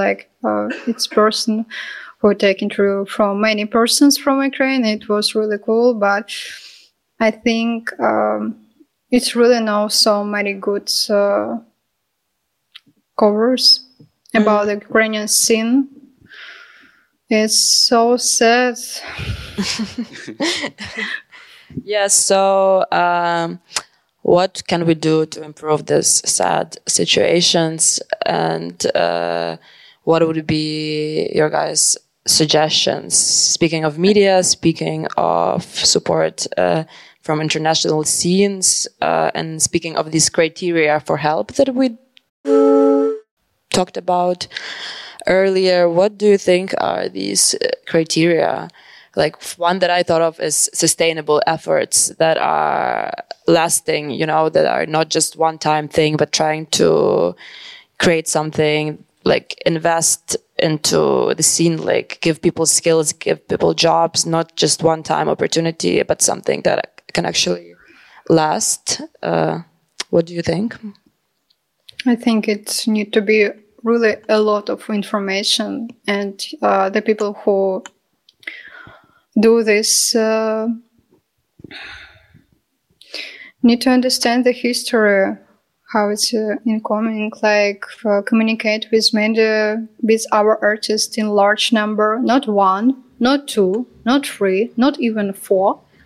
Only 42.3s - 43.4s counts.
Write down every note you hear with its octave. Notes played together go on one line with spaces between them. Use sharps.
C#4 A4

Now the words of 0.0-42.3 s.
Like uh, it's person who take interview from many persons from Ukraine. It was really cool, but I think um, it's really not so many good uh, covers about the Ukrainian scene. It's so sad. Yes. So, um, what can we do to improve this sad situations? And uh, what would be your guys' suggestions? Speaking of media, speaking of support uh, from international scenes, uh, and speaking of these criteria for help that we